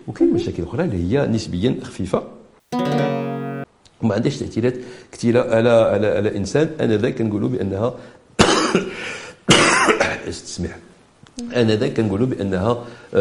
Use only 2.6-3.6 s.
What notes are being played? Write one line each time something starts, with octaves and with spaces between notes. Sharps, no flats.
B3
F#3
D3
A#3
C#3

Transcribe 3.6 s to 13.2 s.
وما عندهاش تأثيرات كثيره على على على الانسان أنا ذاك كنقولوا بأنها استسمح. آنذاك كنقولوا بأنها